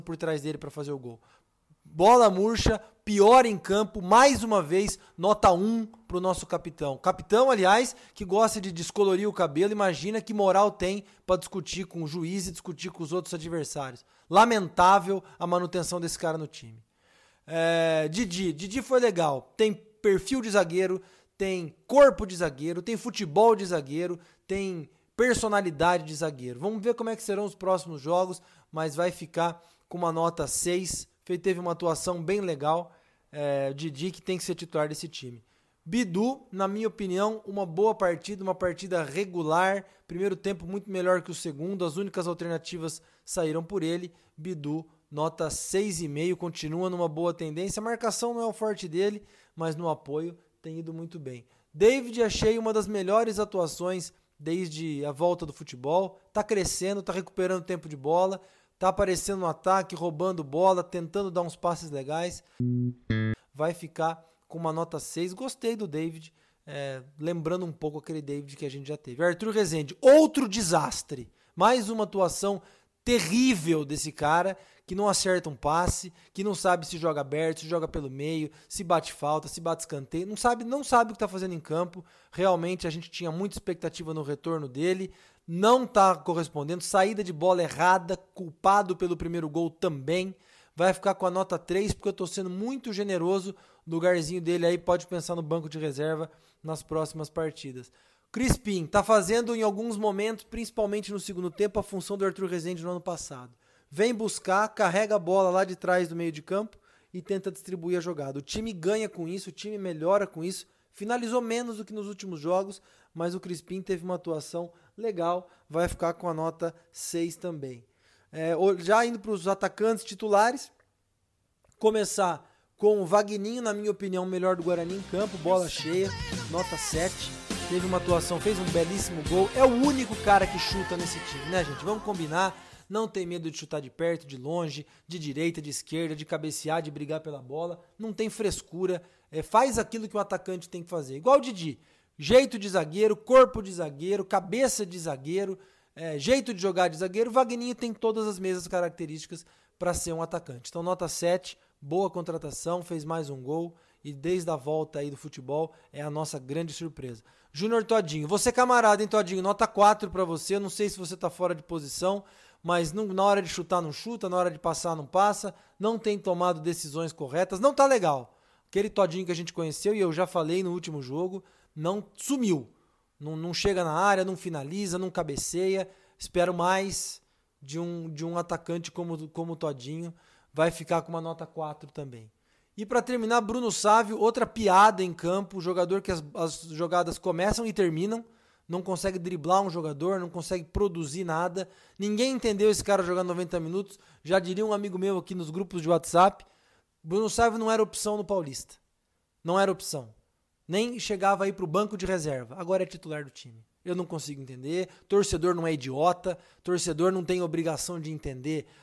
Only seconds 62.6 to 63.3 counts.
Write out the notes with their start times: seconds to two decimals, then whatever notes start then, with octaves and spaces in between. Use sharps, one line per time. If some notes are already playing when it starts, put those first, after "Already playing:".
Already playing: B2
63.10 A2